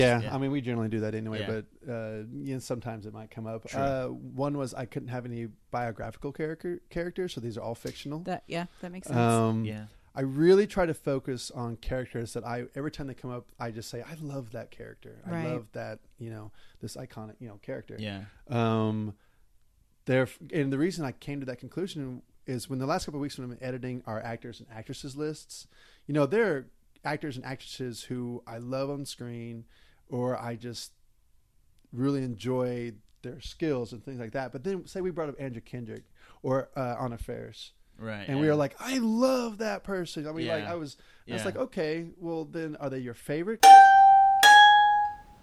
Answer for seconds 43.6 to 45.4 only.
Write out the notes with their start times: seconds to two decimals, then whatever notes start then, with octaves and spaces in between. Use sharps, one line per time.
43.63 G5
44.43 G#5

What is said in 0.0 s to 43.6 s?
yeah, I mean, we generally do that anyway, Yeah. but uh, you know, sometimes it might come up. True. Uh, one was I couldn't have any biographical character characters, so these are all fictional. That yeah, that makes sense. Um, yeah. I really try to focus on characters that I every time they come up, I just say I love that character. I Right. love that you know this iconic you know character. Yeah. Um, there and the reason I came to that conclusion is when the last couple of weeks when I'm editing our actors and actresses lists, you know, there are actors and actresses who I love on screen, or I just really enjoy their skills and things like that. But then say we brought up Andrew Kendrick or uh, Anna Faris. Right. And we were like, I love that person. I mean, like, I was, I was Yeah. like, okay, well, then are they your favorite?